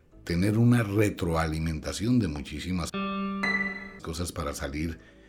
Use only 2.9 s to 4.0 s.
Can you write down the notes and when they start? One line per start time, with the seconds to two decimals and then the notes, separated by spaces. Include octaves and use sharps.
2.94 G3
3.43 B6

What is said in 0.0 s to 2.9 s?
tener una retroalimentación de muchísimas